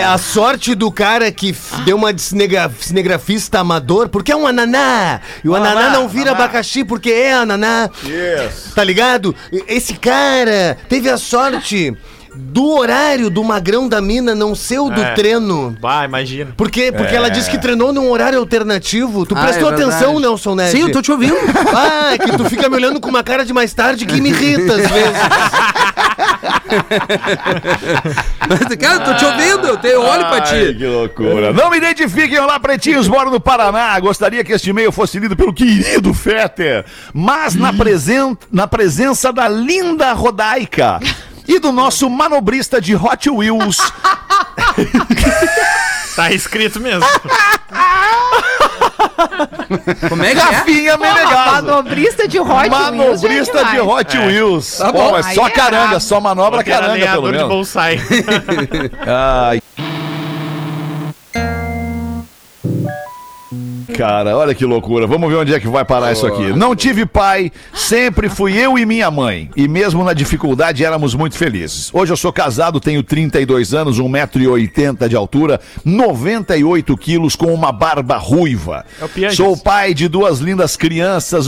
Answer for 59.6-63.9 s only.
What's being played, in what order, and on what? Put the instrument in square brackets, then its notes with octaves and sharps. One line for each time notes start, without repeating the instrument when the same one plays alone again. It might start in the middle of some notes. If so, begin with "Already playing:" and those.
[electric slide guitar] D3 D#3 E4
[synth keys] E2 A#3 C7
[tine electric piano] A2 C3 E3 F#3 D4
D5 F#5 G#6
B5
B2 B3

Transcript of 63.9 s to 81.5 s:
cara, olha que loucura. Vamos ver onde é que vai parar isso aqui. Não tive pai, sempre fui eu e minha mãe. E mesmo na dificuldade éramos muito felizes. Hoje eu sou casado, tenho 32 anos, 1,80m de altura, 98 quilos com uma barba ruiva. É o. Sou pai de duas lindas crianças,